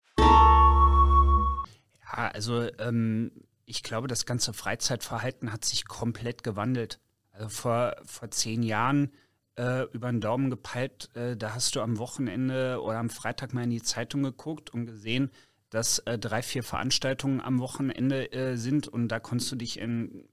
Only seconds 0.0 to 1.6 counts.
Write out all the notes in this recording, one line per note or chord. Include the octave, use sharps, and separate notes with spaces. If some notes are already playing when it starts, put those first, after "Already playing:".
C#2 A4 A#4 C#6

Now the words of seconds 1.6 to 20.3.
Ja, also ähm, ich glaube, das ganze Freizeitverhalten hat sich komplett gewandelt. Also vor, vor zehn Jahren äh, über den Daumen gepeilt, äh, da hast du am Wochenende oder am Freitag mal in die Zeitung geguckt und gesehen, dass äh, drei, vier Veranstaltungen am Wochenende äh, sind und da konntest du dich in,